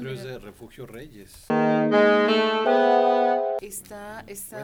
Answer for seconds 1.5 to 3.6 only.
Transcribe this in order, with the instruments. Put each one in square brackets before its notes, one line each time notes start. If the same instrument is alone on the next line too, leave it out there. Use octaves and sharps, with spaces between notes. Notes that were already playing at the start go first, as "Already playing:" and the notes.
Already playing: [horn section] D#3 [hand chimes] A#3 D#4 G#4 B4
[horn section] G#3
A3
[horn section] B3 [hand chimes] G#4 C5 E5 G5